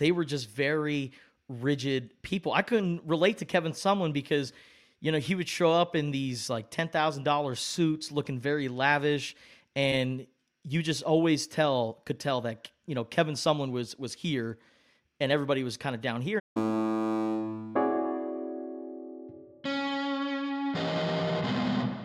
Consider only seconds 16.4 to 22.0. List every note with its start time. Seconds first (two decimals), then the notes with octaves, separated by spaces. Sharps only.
16.56 A2
17.75 C4 E4 F#4 G#4 C#5 D5
19.65 C#4
20.75 E3 F3 G4 A#4 C#5 D#5
21.43 B2 G3 G#3 B3 C4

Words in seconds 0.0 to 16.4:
They were just very rigid people. I couldn't relate to Kevin Sumlin because you know he would show up in these like ten thousand dollars suits, looking very lavish, and you just always tell could tell that you know Kevin Sumlin was was here and everybody was kind of down here.